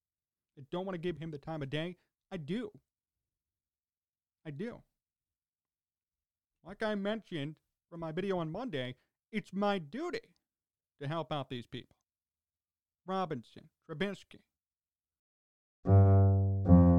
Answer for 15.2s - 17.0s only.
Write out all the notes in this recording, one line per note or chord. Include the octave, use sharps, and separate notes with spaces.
G2
F2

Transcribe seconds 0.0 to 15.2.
I don't want to give him the time of day. I do. I do. Like I mentioned from my video on Monday, it's my duty to help out these people. Robinson, Trubisky.